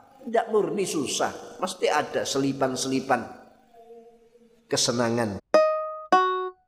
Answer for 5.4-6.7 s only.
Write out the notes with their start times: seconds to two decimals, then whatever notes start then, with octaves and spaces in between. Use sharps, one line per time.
5.54 D#5
6.12 F#4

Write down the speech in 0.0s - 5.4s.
tidak murni susah, mesti ada selipan-selipan kesenangan,